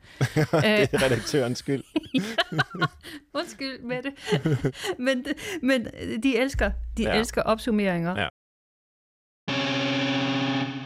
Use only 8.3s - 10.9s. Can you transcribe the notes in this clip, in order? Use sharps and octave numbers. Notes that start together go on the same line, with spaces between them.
C3 C#4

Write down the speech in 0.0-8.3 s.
det er redaktørens skyld. Undskyld med det. men, men de elsker, de Ja. ja. elsker opsummeringer.